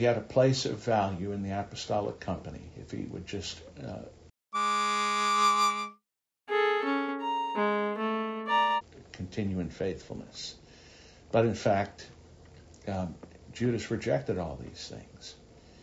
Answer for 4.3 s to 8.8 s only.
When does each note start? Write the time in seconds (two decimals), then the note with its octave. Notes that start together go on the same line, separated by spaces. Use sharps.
4.55 G#3 D6
6.49 G#4 A4
6.85 C#4
7.21 A#5
7.55 G#3
7.98 A3
8.47 D5 A#5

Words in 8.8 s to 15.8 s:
continue in faithfulness. But in fact, um, Judas rejected all these things.